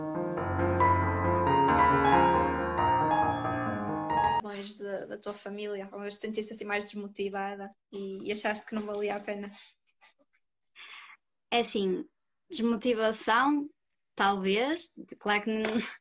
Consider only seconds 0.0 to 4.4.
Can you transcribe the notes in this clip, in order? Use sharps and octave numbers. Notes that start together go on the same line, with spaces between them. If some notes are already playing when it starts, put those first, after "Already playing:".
Already playing: D#3
F3
F#1
F3
F#1 B5
F2
F3
C#3 A#5
D#2
B5
C#3
G#5
F3 A#5
D#2
F3
A#1 A#5
D#3
G#5
A#1
A#1
G#2
D#3
F1 A#5
G#5
A#5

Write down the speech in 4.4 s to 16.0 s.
longe da, da tua família? Alguma vez sentiste assim mais desmotivada e, e achaste que não valia a pena? É assim, desmotivação, talvez. Claro que não,